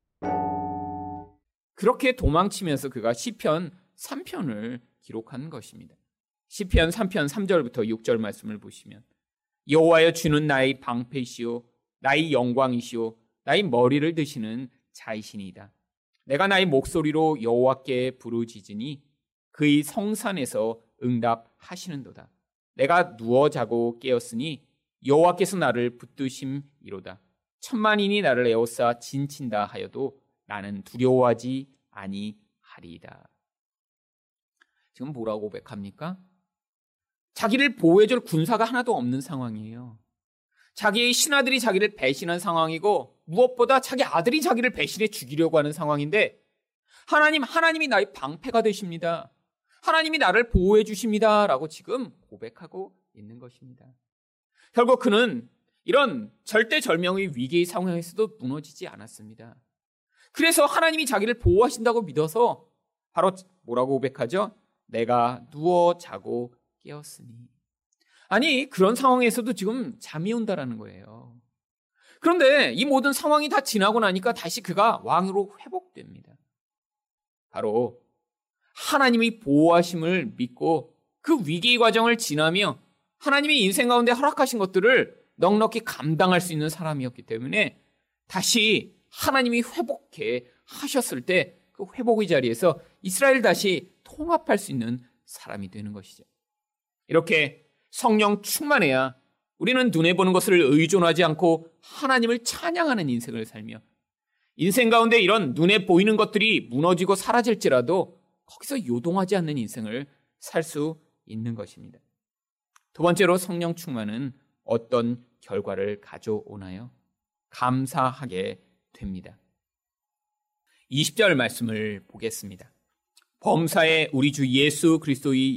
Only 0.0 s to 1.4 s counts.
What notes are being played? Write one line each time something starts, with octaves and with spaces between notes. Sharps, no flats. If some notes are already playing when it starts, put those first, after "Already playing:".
A1 F#2 D4 G#4 F#5 A5